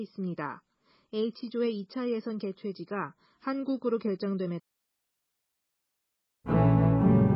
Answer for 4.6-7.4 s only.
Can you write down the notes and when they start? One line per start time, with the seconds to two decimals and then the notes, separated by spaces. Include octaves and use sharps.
6.47 A#1 E3 A3 C#4
6.99 F#2 A#2 C#3 G3 A3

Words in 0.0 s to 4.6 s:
있습니다. H조의 2차 예선 개최지가 한국으로 결정됨에